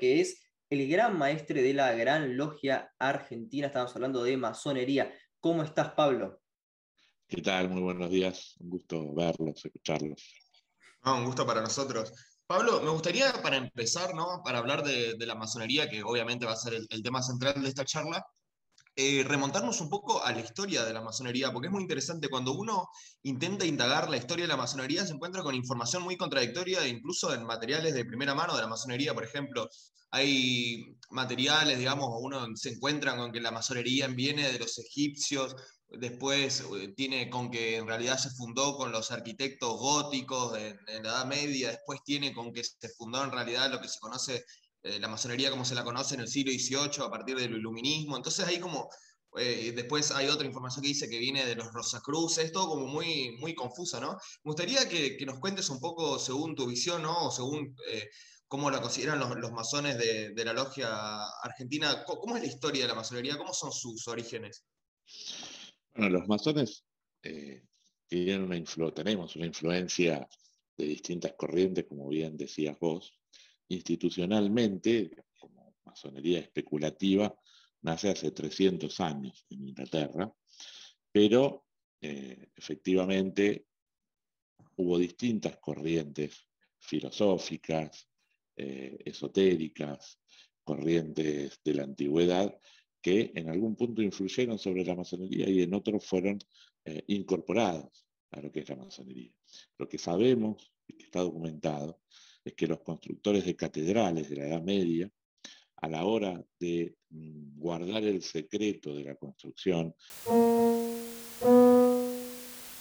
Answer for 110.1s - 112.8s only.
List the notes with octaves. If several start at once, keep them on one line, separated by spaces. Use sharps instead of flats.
A#3
B3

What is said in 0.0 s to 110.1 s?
que es el gran maestre de la Gran Logia Argentina. Estamos hablando de masonería. ¿Cómo estás, Pablo? ¿Qué tal? Muy buenos días. Un gusto verlos, escucharlos. un gusto para nosotros. Pablo, me gustaría para empezar, ¿no? Para hablar de, la masonería, que obviamente va a ser el tema central de esta charla, eh, remontarnos un poco a la historia de la masonería, porque es muy interesante. Cuando uno intenta indagar la historia de la masonería, se encuentra con información muy contradictoria, incluso en materiales de primera mano de la masonería, por ejemplo. Hay materiales, digamos, uno se encuentra con que la masonería viene de los egipcios, después eh, tiene con que en realidad se fundó con los arquitectos góticos en la Edad Media, después tiene con que se fundó en realidad lo que se conoce eh, la masonería como se la conoce en el siglo XVIII a partir del iluminismo. Entonces ahí como, eh, después hay otra información que dice que viene de los Rosacruces, es todo como muy, muy confuso, ¿no? Me gustaría que, nos cuentes un poco según tu visión, ¿no? O según eh, cómo la consideran los, masones de, la logia argentina. ¿Cómo, es la historia de la masonería? ¿Cómo son sus orígenes? Bueno, los masones tienen una tenemos una influencia de distintas corrientes, como bien decías vos, institucionalmente, como masonería especulativa, nace hace 300 años en Inglaterra, pero eh, efectivamente hubo distintas corrientes filosóficas, eh, esotéricas, corrientes de la antigüedad que en algún punto influyeron sobre la masonería y en otros fueron eh, incorporados a lo que es la masonería. Lo que sabemos y que está documentado es que los constructores de catedrales de la Edad Media, a la hora de mm, guardar el secreto de la construcción,